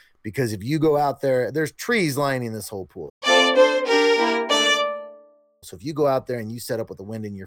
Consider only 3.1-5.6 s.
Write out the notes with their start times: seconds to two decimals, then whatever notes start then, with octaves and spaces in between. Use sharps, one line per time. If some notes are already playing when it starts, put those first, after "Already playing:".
3.26 A3 C4 F4 A4 D5
3.56 D4 A4 C5
3.88 D4 G4 A#4
4.19 A#3 E4 G4
4.49 A3 D4 A4 D5